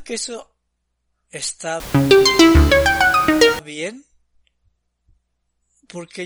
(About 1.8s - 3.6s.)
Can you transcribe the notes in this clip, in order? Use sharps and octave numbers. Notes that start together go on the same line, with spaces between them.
C#3
G4
C6
E4
D2
C#5
G5
F#5
D#6
D#4
A#4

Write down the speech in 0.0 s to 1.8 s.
que eso está